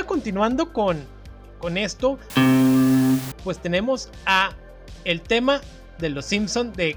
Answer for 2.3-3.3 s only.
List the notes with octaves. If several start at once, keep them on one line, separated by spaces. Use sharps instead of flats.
C3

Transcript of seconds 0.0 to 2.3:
continuando con, con esto,